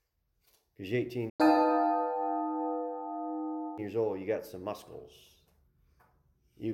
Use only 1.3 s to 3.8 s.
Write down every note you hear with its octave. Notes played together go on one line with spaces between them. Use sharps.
D#4 B4 F5 G5 A5 D#6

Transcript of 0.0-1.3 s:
Because you're 18